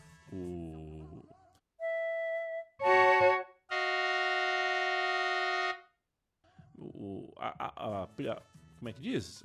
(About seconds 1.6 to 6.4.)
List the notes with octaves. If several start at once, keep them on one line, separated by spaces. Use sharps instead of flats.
E5
F#4 C#5 A5
F#4 D#5 F5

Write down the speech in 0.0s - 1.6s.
o,